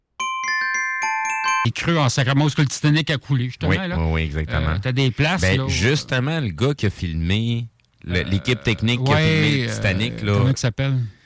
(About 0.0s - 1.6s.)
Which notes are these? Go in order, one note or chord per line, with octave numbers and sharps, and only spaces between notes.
C6 D7
C7
A6
G6
C7
A5 D7
D7
E7
C6 G6 D7